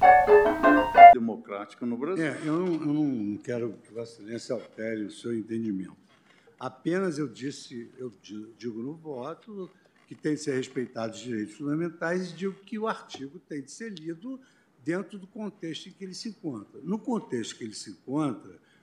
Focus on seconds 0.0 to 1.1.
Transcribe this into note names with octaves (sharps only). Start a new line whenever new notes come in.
C#5 D5 F#5 A5
G#4 D5 A5
D#4 E5
D4 F4 C5 E5
A#5
B4 D5 F5